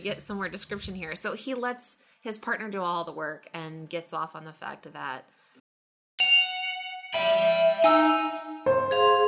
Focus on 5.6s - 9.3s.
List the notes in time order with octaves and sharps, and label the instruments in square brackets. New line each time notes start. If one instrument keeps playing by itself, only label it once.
[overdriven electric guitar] F#5 [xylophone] F7
[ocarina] E5 [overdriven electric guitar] G5 B5
[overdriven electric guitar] D#4 [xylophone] G#5 E6
[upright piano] C5
[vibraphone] G#4 F5 C6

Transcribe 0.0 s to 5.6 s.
get some more description here? So he lets his partner do all the work and gets off on the fact that